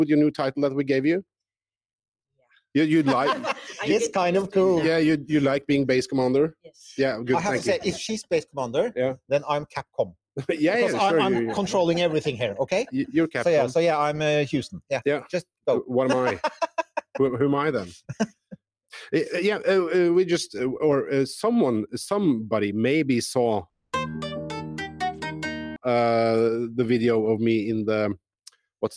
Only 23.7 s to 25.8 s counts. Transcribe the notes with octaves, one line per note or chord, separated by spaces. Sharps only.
D#2 C5
G3
D5
D#3
A4
D#2
D#2 G4
G3 F#4
D#3 D#4
D#2 D#4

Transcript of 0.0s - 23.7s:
with your new title that we gave you? You, you like, It's kind of cool. yeah, you, you like being Base Commander? Yes. Yeah, good. I have to thank say, if she's base commander, Yeah. then I'm Capcom. you. yeah, yeah, Because sure. I'm, I'm you, controlling everything here, okay? you, you're So yeah, so yeah, I'm uh, Houston. Yeah. Yeah. Just go. What am I? who, who am I then? Uh, yeah, uh, uh, we just uh, or uh, someone, somebody maybe saw